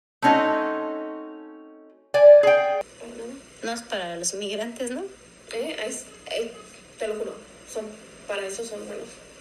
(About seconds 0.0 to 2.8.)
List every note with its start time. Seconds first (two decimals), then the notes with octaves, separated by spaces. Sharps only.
0.22 A3 C4 C#4 D#4 F#4
2.14 D5 G#5
2.43 G#4 G5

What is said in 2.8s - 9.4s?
para nada. No es para los inmigrantes, ¿no? Eh, es- eh, te lo juro, son, para eso son buenos.